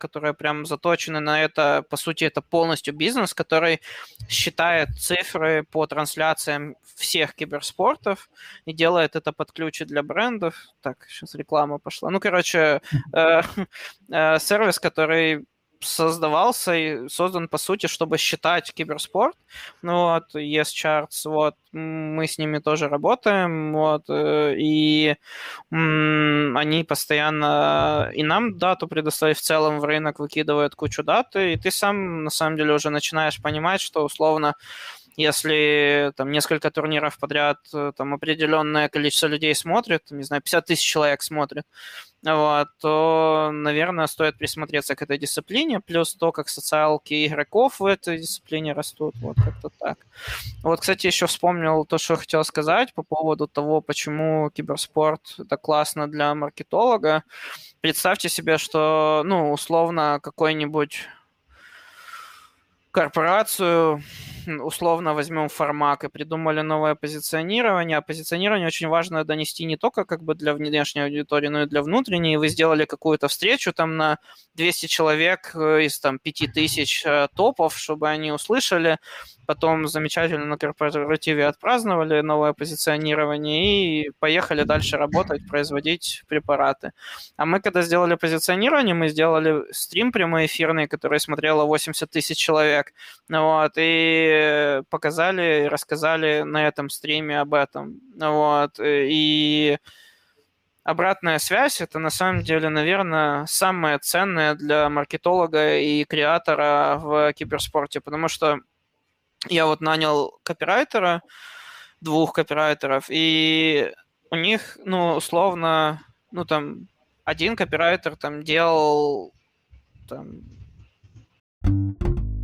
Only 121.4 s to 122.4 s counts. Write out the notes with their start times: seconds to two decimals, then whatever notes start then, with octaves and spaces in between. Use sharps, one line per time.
121.64 G2 D4
122.01 F1 F4
122.17 G#1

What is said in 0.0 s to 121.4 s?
которые прям заточены на это, по сути, это полностью бизнес, который считает цифры по трансляциям всех киберспортов и делает это под ключи для брендов. Так, сейчас реклама пошла. Ну, короче, э, э, сервис, который создавался и создан, по сути, чтобы считать киберспорт. Ну вот, Yes Charts, вот, мы с ними тоже работаем, вот, э, и они постоянно и нам дату предоставить в целом в рынок выкидывают кучу даты, и ты сам, на самом деле, уже начинаешь понимать, что, условно, если там несколько турниров подряд э, там определенное количество людей смотрит, не знаю, 50 тысяч человек смотрит, вот, то, наверное, стоит присмотреться к этой дисциплине, плюс то, как социалки игроков в этой дисциплине растут, вот как-то так. Вот, кстати, еще вспомнил то, что хотел сказать по поводу того, почему киберспорт это классно для маркетолога. Представьте себе, что, ну, условно, какой-нибудь корпорацию условно возьмем формак и придумали новое позиционирование. А позиционирование очень важно донести не только как бы для внешней аудитории, но и для внутренней. Вы сделали какую-то встречу там на 200 человек э, из там 5000 э, топов, чтобы они услышали, потом замечательно на корпоративе отпраздновали новое позиционирование и поехали дальше работать, производить препараты. А мы, когда сделали позиционирование, мы сделали стрим прямоэфирный, который смотрело 80 тысяч человек, вот, и показали, рассказали на этом стриме об этом, вот, и обратная связь это на самом деле, наверное, самое ценное для маркетолога и креатора в киберспорте, потому что я вот нанял копирайтера, двух копирайтеров, и у них, ну, условно, ну, там, один копирайтер там делал там,